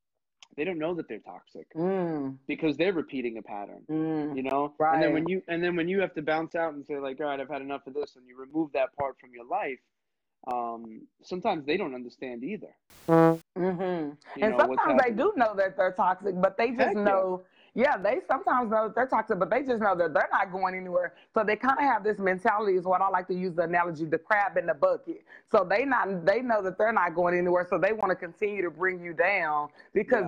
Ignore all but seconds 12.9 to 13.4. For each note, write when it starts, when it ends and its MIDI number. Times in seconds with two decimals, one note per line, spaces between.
13.08 13.29 52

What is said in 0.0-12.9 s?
they don't know that they're toxic mm. because they're repeating a pattern. Mm. You know, right. and then when you and then when you have to bounce out and say like, all right, I've had enough of this, and you remove that part from your life, um, sometimes they don't understand either.